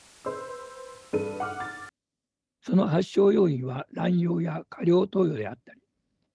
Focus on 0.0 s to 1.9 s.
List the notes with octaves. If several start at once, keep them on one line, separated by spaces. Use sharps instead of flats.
B4 C5 E6
G2 A4 B4 D#7
F#5 D6 F6
A6